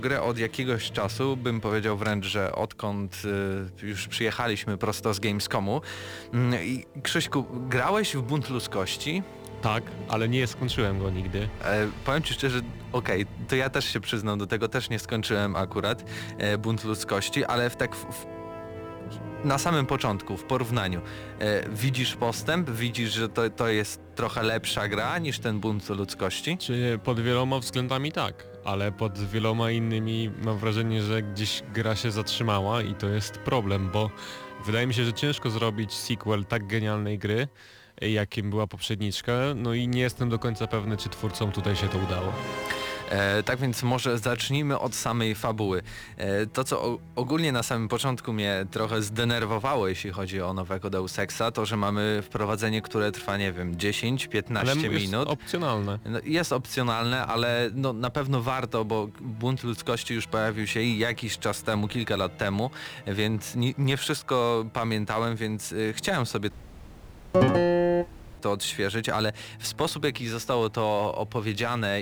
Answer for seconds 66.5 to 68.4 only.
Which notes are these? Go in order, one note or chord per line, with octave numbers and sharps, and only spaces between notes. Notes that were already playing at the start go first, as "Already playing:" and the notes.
F#3
C3
F#2
F3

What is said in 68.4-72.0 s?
to odświeżyć, ale w sposób jaki zostało to opowiedziane